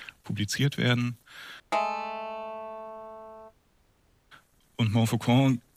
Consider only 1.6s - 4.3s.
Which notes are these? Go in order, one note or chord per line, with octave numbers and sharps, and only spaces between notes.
G#3 A3